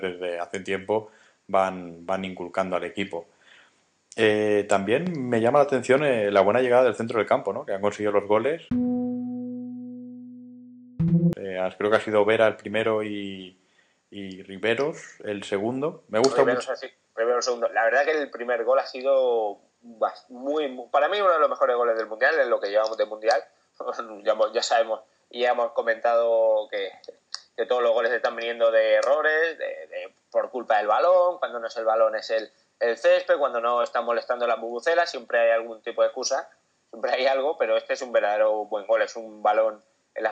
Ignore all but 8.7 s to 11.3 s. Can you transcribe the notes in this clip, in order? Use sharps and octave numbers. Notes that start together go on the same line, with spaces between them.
B3
E3
F3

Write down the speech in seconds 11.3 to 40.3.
creo que ha sido Vera el primero y, y Riveros el segundo. Me gusta mucho. Segundo. La verdad que el primer gol ha sido muy, para mí uno de los mejores goles del Mundial, en lo que llevamos de Mundial. ya, ya sabemos y ya hemos comentado que, todos los goles están viniendo de errores, de, por culpa del balón, cuando no es el balón es el, el césped, cuando no están molestando las bubucelas, siempre hay algún tipo de excusa, siempre hay algo, pero este es un verdadero buen gol, es un balón en la